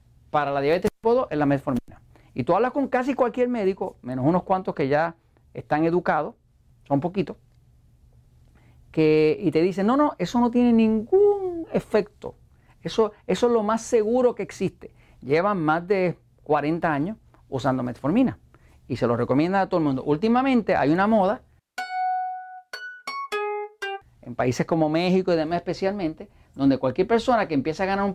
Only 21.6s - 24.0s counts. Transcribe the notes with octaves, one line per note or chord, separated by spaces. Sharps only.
F#5
F#6
C#6
G#4
G4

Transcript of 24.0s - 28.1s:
en países como México y demás especialmente, donde cualquier persona que empieza a ganar un